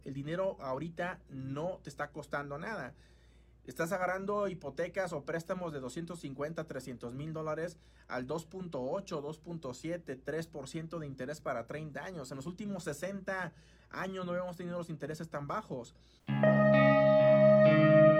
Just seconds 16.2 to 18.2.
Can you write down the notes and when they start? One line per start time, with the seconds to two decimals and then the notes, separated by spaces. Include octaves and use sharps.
16.29 C#2
16.43 D#5
16.74 C#4 D#5
17.20 C#2
17.66 D#3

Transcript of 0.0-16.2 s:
El dinero ahorita no te está costando nada. Estás agarrando hipotecas o préstamos de 250, 300 mil dólares al 2.8, 2.7, 3% de interés para 30 años. En los últimos 60 años no habíamos tenido los intereses tan bajos.